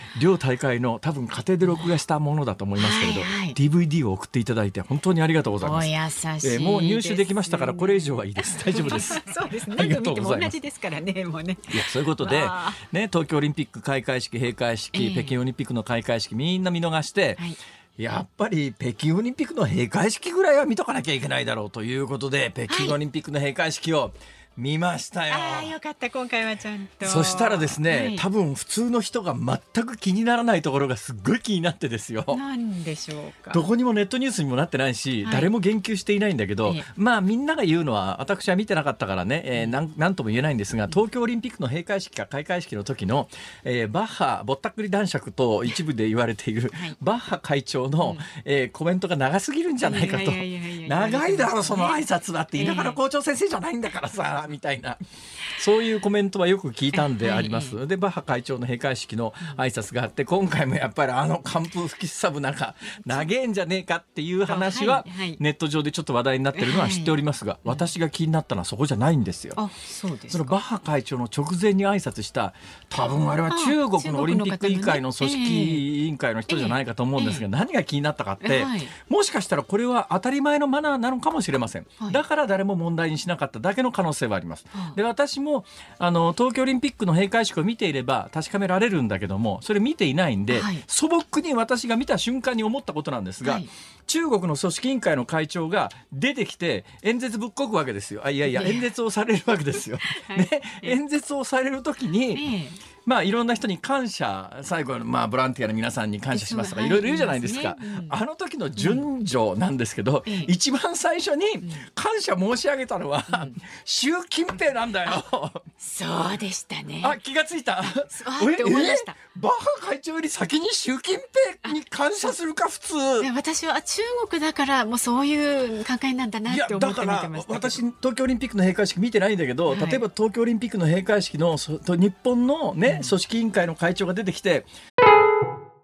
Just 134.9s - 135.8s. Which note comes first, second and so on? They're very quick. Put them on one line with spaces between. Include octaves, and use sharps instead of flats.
B4 A4 G#4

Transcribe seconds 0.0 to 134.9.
両大会の多分家庭で録画したものだと思いますけれど、はいはい、DVD を送っていただいて本当にありがとうございます。お優しい、えもう入手できましたからこれ以上はいいです 大丈夫です。そうですね。何度見ても同じですからねもうね。いやそういうことでね東京オリンピック開会式閉会式、えー、北京オリンピックの開会式みんな見逃して。はいやっぱり北京オリンピックの閉会式ぐらいは見とかなきゃいけないだろうということで、北京オリンピックの閉会式を見ましたよ。ああ、よかった、今回はちゃんと。そしたらですね、はい、多分普通の人が全く気にならないところがすっごい気になってですよ。なんでしょうか。どこにもネットニュースにもなってないし、はい、誰も言及していないんだけど、まあみんなが言うのは、私は見てなかったからね、えー、なんなんとも言えないんですが、東京オリンピックの閉会式か開会式の時の、えー、バッハ、ぼったくり男爵と一部で言われている、はい、バッハ会長の、うん、えー、コメントが長すぎるんじゃないかと。長いだろ、その挨拶はって、田舎の校長先生じゃないんだからさ、みたいな。そういうコメントはよく聞いたんであります。で、バッハ会長の閉会式の挨拶があって、今回もやっぱりあの寒風吹きすさぶ中、長えん。じゃねえかっていう話は、ネット上でちょっと話題になってるのは知っておりますが、私が気になったのはそこじゃないんですよ。あ、そうですそのバッハ会長の直前に挨拶した、多分あれは中国のオリンピック委員会の組織委員会の人じゃないかと思うんですが、何が気になったかって、もしかしたらこれは当たり前のマナーなのかもしれません。だから誰も問題にしなかっただけの可能性はあります。で私もあの東京オリンピックの閉会式を見ていれば確かめられるんだけどもそれ見ていないんで、はい、素朴に私が見た瞬間に思ったことなんですが、はい、中国の組織委員会の会長が出てきて演説ぶっこくわけですよ。あいやいや演説をされるわけですよ。ね、演説をされる時に、まあいろんな人に感謝最後まあボランティアの皆さんに感謝しますとかいろいろ言うじゃないですか、あの時の順序なんですけど、一番最初に感謝申し上げたのは、習近平なんだよ。そうでしたね。あ気がついた。って思いました。バッハ会長より先に習近平に感謝するか普通。私は中国だからもうそういう考えなんだなって思って見てました私東京オリンピックの閉会式見てないんだけど、例えば東京オリンピックの閉会式の日本のね組織委員会の会長が出てきて、